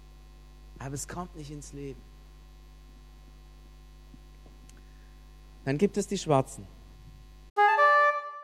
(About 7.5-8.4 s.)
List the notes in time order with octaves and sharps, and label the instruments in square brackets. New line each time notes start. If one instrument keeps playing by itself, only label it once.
[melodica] G#4
A5
D5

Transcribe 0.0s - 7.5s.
Aber es kommt nicht ins Leben. Dann gibt es die Schwarzen.